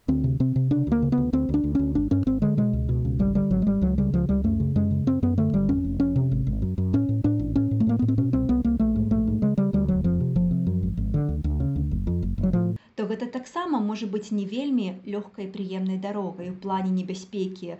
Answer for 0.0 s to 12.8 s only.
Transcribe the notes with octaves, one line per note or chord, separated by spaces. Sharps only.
D2 C4
C3
C3 C4
C3
C#3 D4
D2 A#3
C#3
B3
D2
D2 C4
D2
D4
D2
D2 C#4
G#1 D4
G2 C#4
G#1 C4
D3 G#3
B2 G#3
C#2
B2
C#2
G#1 G3
D3 G3
G#1 F#3
G#3
G#1 G3
C#2 F#3
C#3 G3
C#2 F3
C#2 G3
F#2 A3
C#3
F#2 G#3
C#3
F#2 C4
F#2 B3
D3 A3
G#1 G3
F2 C#4
F1
F2 C#4
C3
G#1
G#1
F#2
F#2
A2 C#4
A2
A2 D4
A1
A2 C#4
A2
A3
A2 A#3
A2 B3
C4
B2 C#4
C2 C4
C2 B3
C2 A#3
A#1 A3
G#2
A#1 A3
G#2
C#3 G#3
C#3 G3
D2 G3
E1 F#3
F2 F3
C3
F#1 F3
C3
F#2
G#1
G#1
D3
D2
D2
C#3
D2
F#1
F2
F#1
F#1
F#3
A2 F3